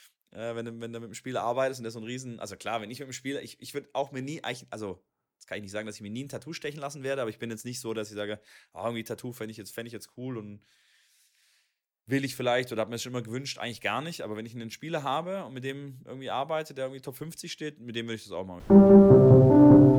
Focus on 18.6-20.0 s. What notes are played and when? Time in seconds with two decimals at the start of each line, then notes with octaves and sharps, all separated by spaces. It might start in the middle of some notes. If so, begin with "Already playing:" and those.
18.70 G3
18.89 G3
19.10 C3
19.30 C3
19.50 D4
19.70 C3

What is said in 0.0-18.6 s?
Äh, wenn, du, wenn du mit dem Spieler arbeitest und der ist so ein Riesen, also klar, wenn ich mit dem Spieler, ich, ich würde auch mir nie, also das kann ich nicht sagen, dass ich mir nie ein Tattoo stechen lassen werde, aber ich bin jetzt nicht so, dass ich sage, oh, irgendwie Tattoo fände ich, jetzt, fänd ich jetzt cool und will ich vielleicht oder habe mir das schon immer gewünscht, eigentlich gar nicht. Aber wenn ich einen Spieler habe und mit dem irgendwie arbeite, der irgendwie Top 50 steht, mit dem würde ich das auch machen.